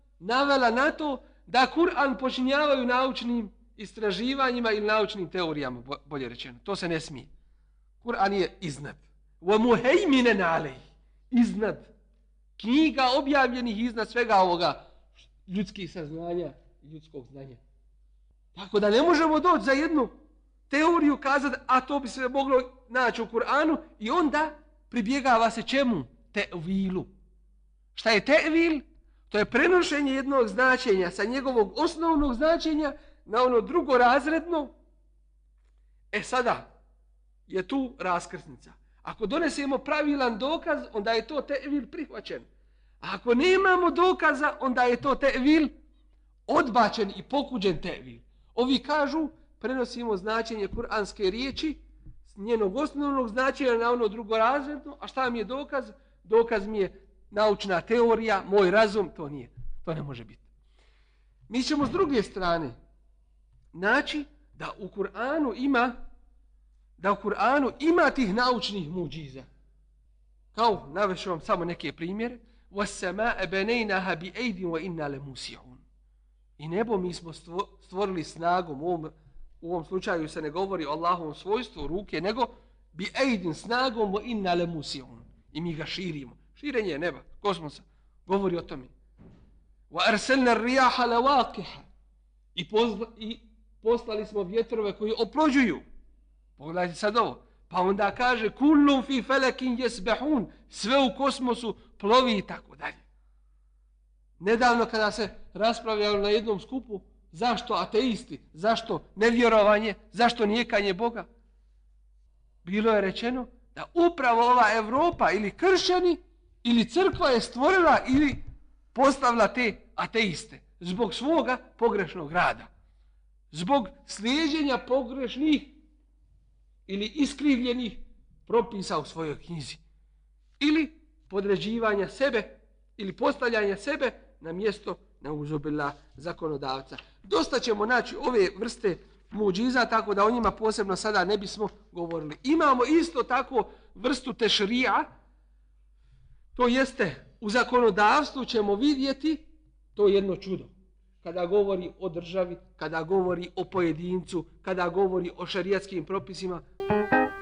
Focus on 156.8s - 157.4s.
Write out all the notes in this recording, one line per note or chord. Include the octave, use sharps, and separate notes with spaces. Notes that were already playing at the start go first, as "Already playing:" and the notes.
Already playing: G4
G#3
C4 D#4 G#4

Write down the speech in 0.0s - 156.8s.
navela na to da Kur'an počinjavaju naučnim istraživanjima ili naučnim teorijama, bolje rečeno. To se ne smije. Kur'an je iznad. Wa muhejmine nalej. Iznad. Knjiga objavljenih iznad svega ovoga ljudskih saznanja i ljudskog znanja. Tako da ne možemo doći za jednu teoriju kazati, a to bi se moglo naći u Kur'anu i onda pribjegava se čemu? Tevilu. Šta je tevil? To je prenošenje jednog značenja sa njegovog osnovnog značenja na ono drugo razredno. E sada je tu raskrsnica. Ako donesemo pravilan dokaz, onda je to tevil prihvaćen. A ako nemamo dokaza, onda je to tevil odbačen i pokuđen tevil. Ovi kažu, prenosimo značenje kuranske riječi s njenog osnovnog značenja na ono drugorazredno, a šta mi je dokaz? Dokaz mi je naučna teorija, moj razum, to nije. To ne može biti. Mi ćemo s druge strane naći da u Kur'anu ima da u Kur'anu ima tih naučnih muđiza. Kao, navešu vam samo neke primjere. وَسَّمَاءَ بَنَيْنَهَا بِأَيْدٍ وَإِنَّا لَمُسِعُونَ I nebo mi smo stvorili snagom, u ovom, u ovom slučaju se ne govori o Allahovom svojstvu ruke, nego bi ejdin snagom wa inna le musiun. I mi ga širimo. Širenje neba, kosmosa, govori o tome. Wa arsalna ar-riyaha lawaqiha. I, I poslali smo vjetrove koji oplođuju. Pogledajte sad ovo. Pa onda kaže kullum fi falakin yasbahun. Sve u kosmosu plovi i tako dalje. Nedavno kada se raspravljalo na jednom skupu, zašto ateisti, zašto nevjerovanje, zašto nijekanje Boga, bilo je rečeno da upravo ova Evropa ili kršćani ili crkva je stvorila ili postavila te ateiste zbog svoga pogrešnog rada. Zbog slijedjenja pogrešnih ili iskrivljenih propisa u svojoj knjizi. Ili podređivanja sebe ili postavljanja sebe na mjesto na uzubila zakonodavca. Dosta ćemo naći ove vrste muđiza, tako da o njima posebno sada ne bismo govorili. Imamo isto tako vrstu tešrija, to jeste u zakonodavstvu ćemo vidjeti to jedno čudo. Kada govori o državi, kada govori o pojedincu, kada govori o šarijatskim propisima,